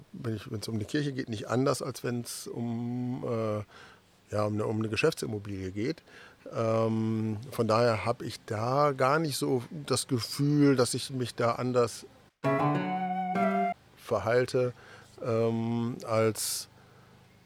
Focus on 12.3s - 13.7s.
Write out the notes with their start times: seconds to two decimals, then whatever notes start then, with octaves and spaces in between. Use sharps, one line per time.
12.44 C#3 E5
12.60 D3 F#5 G#5
12.75 F#3
13.35 G3 F5
13.43 E5
13.51 F5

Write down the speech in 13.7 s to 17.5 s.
verhalte ähm, als